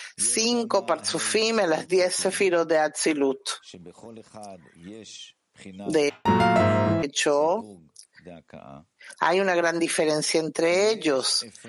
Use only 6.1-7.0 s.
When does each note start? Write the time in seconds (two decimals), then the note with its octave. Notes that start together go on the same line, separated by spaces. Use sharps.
6.25 A#2 F#3 A3 A#5
6.40 F5
6.56 G#2 F3 A#3 E5
6.87 E3